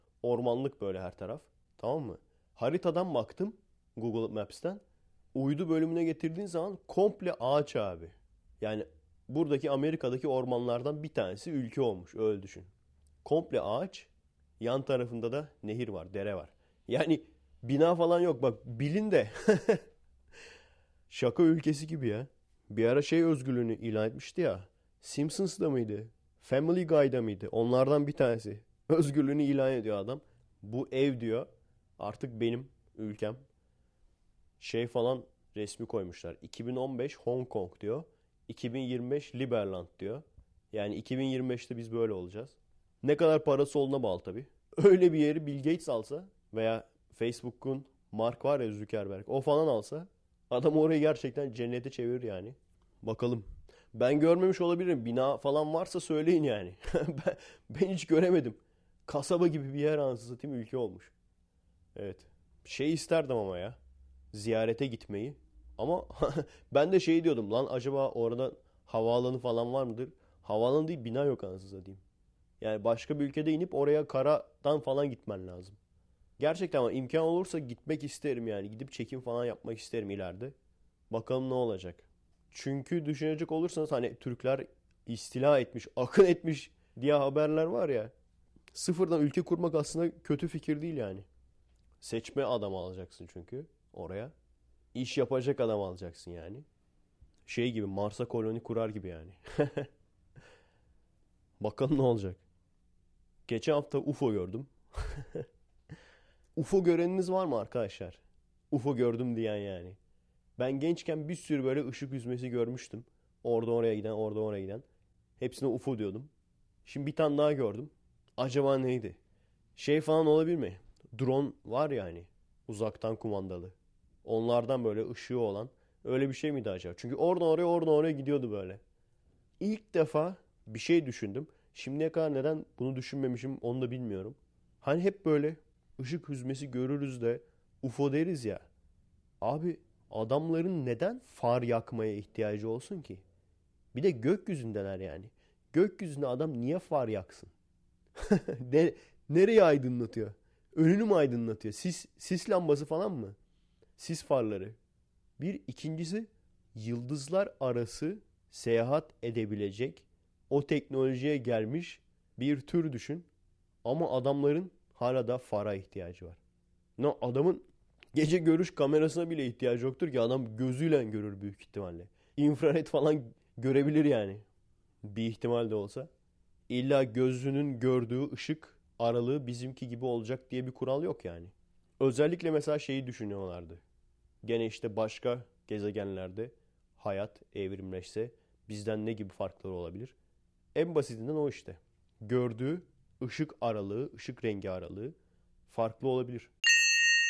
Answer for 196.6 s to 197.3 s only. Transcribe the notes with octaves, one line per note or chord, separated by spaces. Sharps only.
A#6 E7 F7